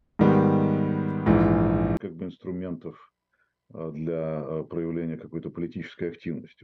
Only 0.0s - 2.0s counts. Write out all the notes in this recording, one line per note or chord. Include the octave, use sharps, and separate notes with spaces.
G#2 D#3 G3 B3
A#1 G#2 E3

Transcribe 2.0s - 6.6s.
как бы инструментов а, для а, проявления какой-то политической активности.